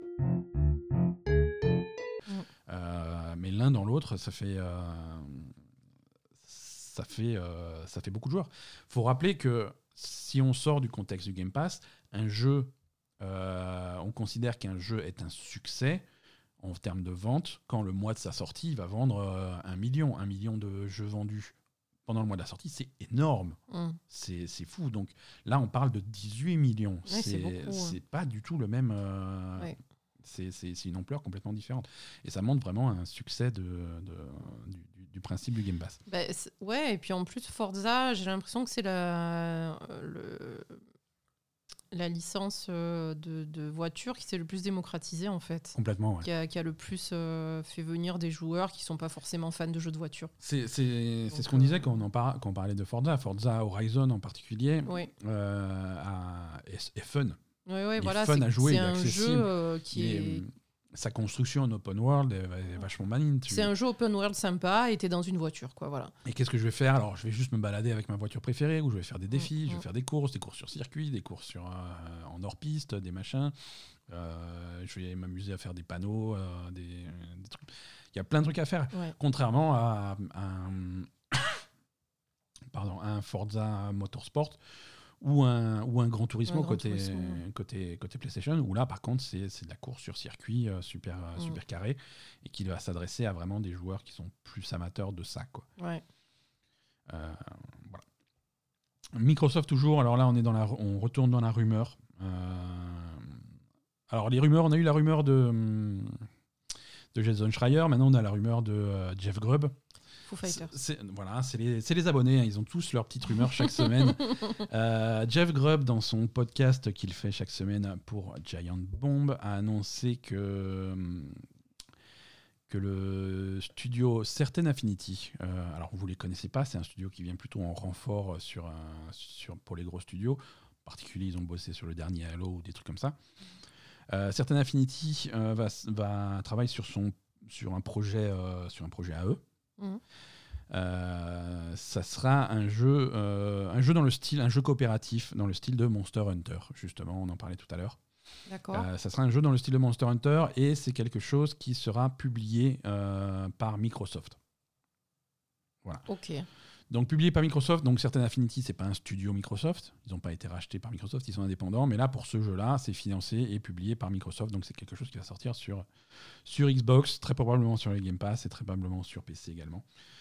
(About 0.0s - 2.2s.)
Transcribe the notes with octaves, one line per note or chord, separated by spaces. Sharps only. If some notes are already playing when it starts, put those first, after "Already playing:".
Already playing: F4
C3 F3
D2
C3 F3
D2 G#4
C3 F3 A4
B4